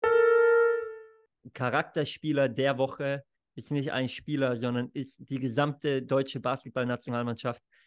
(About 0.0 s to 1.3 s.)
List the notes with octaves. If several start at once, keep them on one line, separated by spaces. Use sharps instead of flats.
A4 A#4